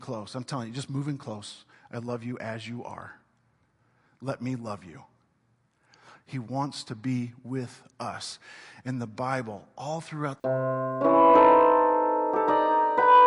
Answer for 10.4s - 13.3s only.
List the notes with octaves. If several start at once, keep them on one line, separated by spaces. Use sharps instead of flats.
C3
E3 C#4
D#4 A4 C5
G4 A4
D#4 D5 A#5
B4 G5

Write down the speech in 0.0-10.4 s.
close. I'm telling you, just move in close. I love you as you are. Let me love you. He wants to be with us. And the Bible, all throughout